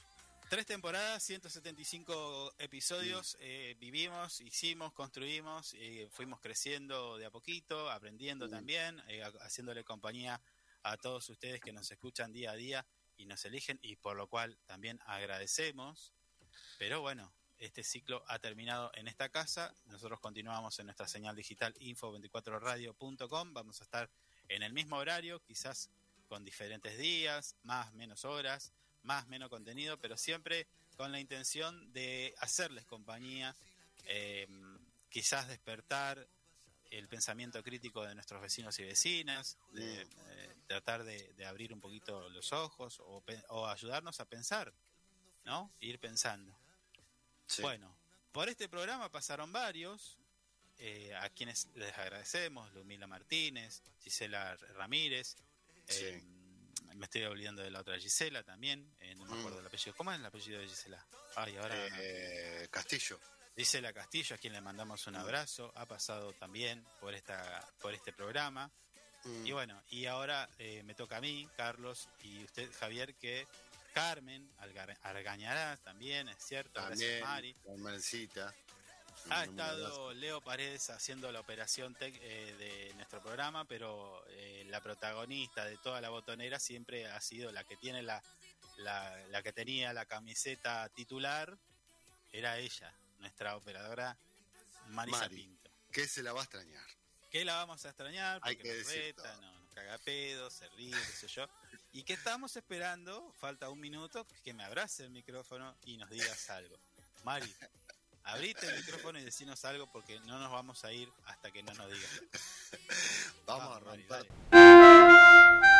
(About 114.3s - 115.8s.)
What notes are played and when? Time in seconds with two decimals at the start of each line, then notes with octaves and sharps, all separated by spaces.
114.54 F4 G5
114.81 E5
115.07 F5
115.62 G5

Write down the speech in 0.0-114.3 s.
Tres temporadas, 175 episodios, eh, vivimos, hicimos, construimos, eh, fuimos creciendo de a poquito, aprendiendo también, eh, ha- haciéndole compañía a todos ustedes que nos escuchan día a día y nos eligen y por lo cual también agradecemos. Pero bueno, este ciclo ha terminado en esta casa, nosotros continuamos en nuestra señal digital info24radio.com, vamos a estar en el mismo horario, quizás con diferentes días, más, menos horas, más, menos contenido, pero siempre con la intención de hacerles compañía, eh, quizás despertar el pensamiento crítico de nuestros vecinos y vecinas, de eh, tratar de, de abrir un poquito los ojos o, ayudarnos a pensar, ¿no? Ir pensando. Sí. Bueno, por este programa pasaron varios, eh, a quienes les agradecemos, Lumila Martínez, Gisela Ramírez, eh, me estoy olvidando de la otra Gisela también, eh, no me Mm. acuerdo el apellido. ¿Cómo es el apellido de Gisela? Ay, ahora... Eh, Castillo. Gisela Castillo, a quien le mandamos un abrazo, ha pasado también por esta por este programa. Mm. Y bueno, y ahora eh, me toca a mí, Carlos, y usted, Javier, que Carmen Argañarás también, es cierto, También, gracias Mari. Carmencita. Ha estado Leo Paredes haciendo la operación eh, de nuestro programa, pero eh, la protagonista de toda la botonera siempre ha sido la que tiene la, la, la que tenía la camiseta titular, era ella, nuestra operadora Marisa Mari. Pinto. Que se la va a extrañar. Que la vamos a extrañar Hay porque que nos reta, no, nos caga pedo, se ríe, qué sé yo. Y que estamos esperando, falta un minuto, que me abrace el micrófono y nos digas algo. Mari, abrite el micrófono y decinos algo porque no nos vamos a ir hasta que no nos digas. Vamos, Vamos, a Mari, romper dale.